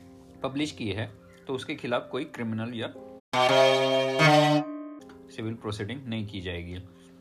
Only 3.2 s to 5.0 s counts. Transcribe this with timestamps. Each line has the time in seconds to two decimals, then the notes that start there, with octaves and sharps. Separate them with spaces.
3.33 B2
3.49 C3
4.19 D#3
4.25 D3